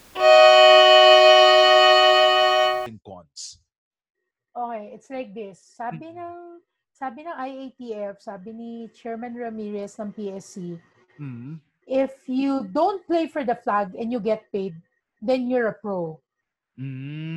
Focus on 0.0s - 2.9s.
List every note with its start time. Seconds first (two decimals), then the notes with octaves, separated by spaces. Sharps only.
0.19 F#4 D#5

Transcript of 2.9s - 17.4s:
and cons? Okay, it's like this. Sabi ng sabi ng IATF, sabi ni Chairman Ramirez ng PSC, Mm. if you don't play for the flag and you get paid, then you're a pro. Mm.